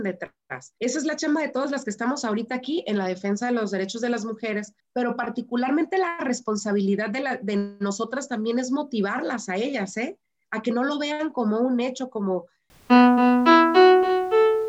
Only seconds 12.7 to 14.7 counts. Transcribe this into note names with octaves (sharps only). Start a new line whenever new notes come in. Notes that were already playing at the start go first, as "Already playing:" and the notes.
B3
B3
E4
F#4
F#4
A4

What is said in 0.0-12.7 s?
detrás. Esa es la chamba de todas las que estamos ahorita aquí en la defensa de los derechos de las mujeres, pero particularmente la responsabilidad de, la, de nosotras también es motivarlas a ellas, ¿eh? a que no lo vean como un hecho, como